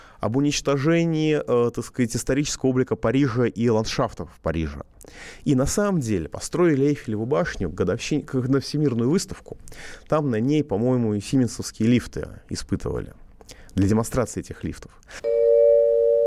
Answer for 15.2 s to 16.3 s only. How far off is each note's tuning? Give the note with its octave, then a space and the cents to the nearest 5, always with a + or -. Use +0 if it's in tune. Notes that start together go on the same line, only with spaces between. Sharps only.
A#4 +0 D5 -35